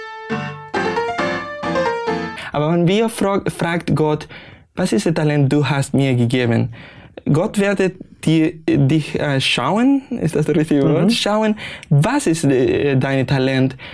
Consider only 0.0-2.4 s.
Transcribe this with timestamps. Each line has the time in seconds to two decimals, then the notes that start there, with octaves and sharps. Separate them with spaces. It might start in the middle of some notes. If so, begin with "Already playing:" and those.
Already playing: A4
0.30 G2 D3 A3
0.74 A1 G2 F3 C4 G4
0.85 A4
0.96 A#4
1.08 F5
1.18 A1 G2 F3 C4 D5
1.63 F2 E3 A#3 D5
1.75 C5
1.85 A#4
2.07 F2 E3 A#3 A4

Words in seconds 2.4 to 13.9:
Aber wenn wir frag, fragt Gott, was ist das Talent, du hast mir gegeben? Gott werde dir, dich äh, schauen, ist das das richtige Wort? Schauen, was ist äh, dein Talent